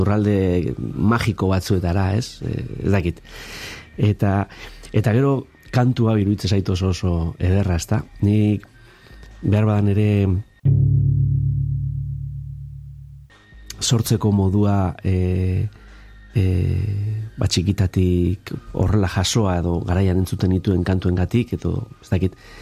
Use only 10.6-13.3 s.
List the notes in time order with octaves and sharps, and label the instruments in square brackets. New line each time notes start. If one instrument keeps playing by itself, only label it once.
[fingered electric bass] C2 G#2 C#3